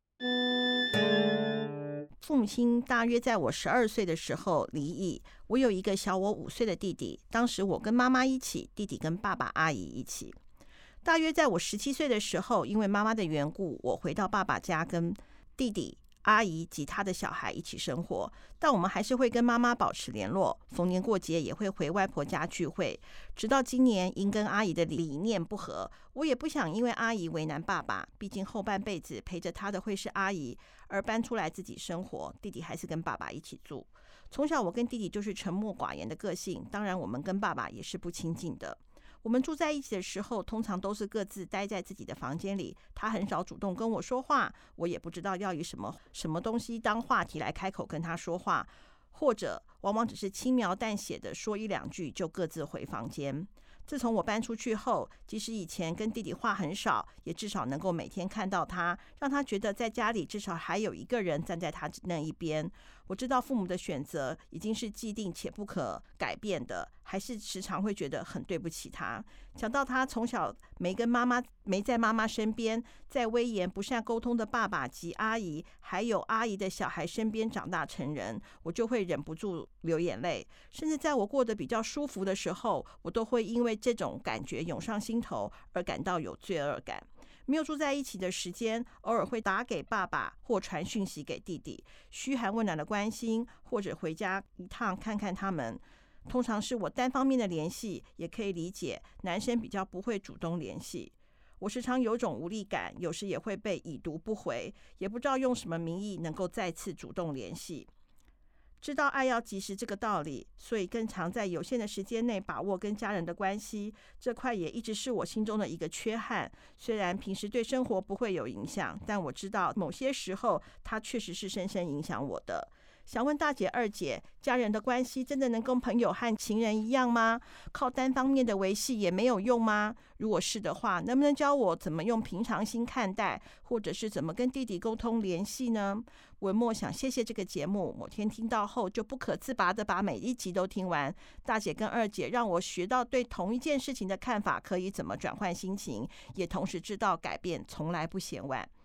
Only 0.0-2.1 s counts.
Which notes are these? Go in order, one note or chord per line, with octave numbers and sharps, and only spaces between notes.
B3 A6
D3 G#3 A3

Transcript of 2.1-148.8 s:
父母亲大约在我十二岁的时候离异，我有一个小我五岁的弟弟，当时我跟妈妈一起，弟弟跟爸爸阿姨一起。大约在我十七岁的时候，因为妈妈的缘故，我回到爸爸家跟弟弟。阿姨及她的小孩一起生活，但我们还是会跟妈妈保持联络，逢年过节也会回外婆家聚会。直到今年，因跟阿姨的理念不合，我也不想因为阿姨为难爸爸，毕竟后半辈子陪着他的会是阿姨，而搬出来自己生活。弟弟还是跟爸爸一起住。从小我跟弟弟就是沉默寡言的个性，当然我们跟爸爸也是不亲近的。我们住在一起的时候，通常都是各自待在自己的房间里。他很少主动跟我说话，我也不知道要以什么什么东西当话题来开口跟他说话，或者往往只是轻描淡写的说一两句，就各自回房间。自从我搬出去后，即使以前跟弟弟话很少，也至少能够每天看到他，让他觉得在家里至少还有一个人站在他那一边。我知道父母的选择已经是既定且不可改变的，还是时常会觉得很对不起他。想到他从小没跟妈妈，没在妈妈身边，在威严不善沟通的爸爸及阿姨，还有阿姨的小孩身边长大成人，我就会忍不住流眼泪。甚至在我过得比较舒服的时候，我都会因为这种感觉涌上心头而感到有罪恶感。没有住在一起的时间，偶尔会打给爸爸或传讯息给弟弟，嘘寒问暖的关心，或者回家一趟看看他们。通常是我单方面的联系，也可以理解男生比较不会主动联系。我时常有种无力感，有时也会被已读不回，也不知道用什么名义能够再次主动联系。知道爱要及时这个道理，所以更常在有限的时间内把握跟家人的关系。这块也一直是我心中的一个缺憾。虽然平时对生活不会有影响，但我知道某些时候它确实是深深影响我的。想问大姐、二姐，家人的关系真的能跟朋友和情人一样吗？靠单方面的维系也没有用吗？如果是的话，能不能教我怎么用平常心看待，或者是怎么跟弟弟沟通联系呢？文末想谢谢这个节目，某天听到后就不可自拔地把每一集都听完。大姐跟二姐让我学到对同一件事情的看法可以怎么转换心情，也同时知道改变从来不嫌晚。